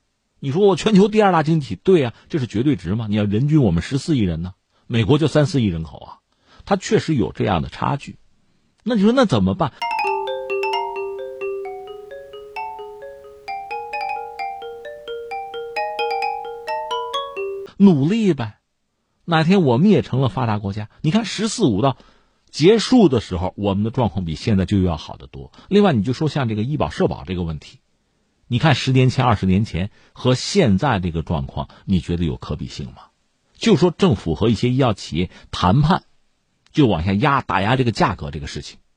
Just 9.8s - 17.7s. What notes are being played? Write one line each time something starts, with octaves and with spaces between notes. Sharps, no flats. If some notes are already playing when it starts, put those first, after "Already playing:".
F5 A#5
A5
G#5
G4 A5
C5
G4
A5
F5 A#5
G4
C5
G4
F#5
G#4
C#5
G#4
F#5 A5
G#4
C#5
G#4
F5 G5
A#4 G#5
D5 G#5
G5
G#5
A#4
F5 G5
A#4
D5
A#4
G5
A#4
D#5 G#5
A#4 G#5
G5
G5 G#5
A#4
D#5 A5
A#4 B5
C#5 C#6
G4